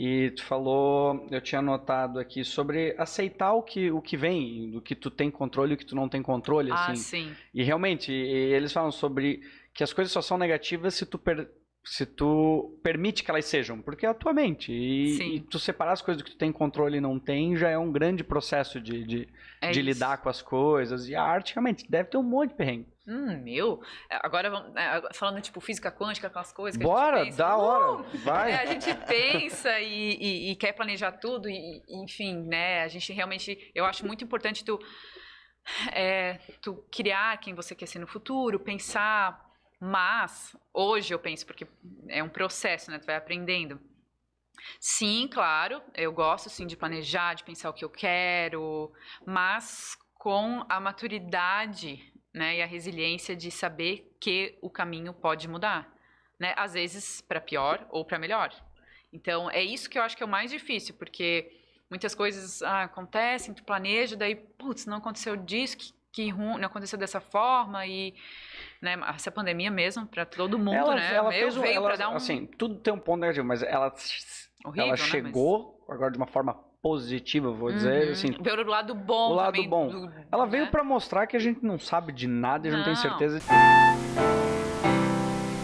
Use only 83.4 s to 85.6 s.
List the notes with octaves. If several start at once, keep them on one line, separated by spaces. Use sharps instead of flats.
C3 F3 A#3 A5
F2 D3 A3 E4
C3 E3 G3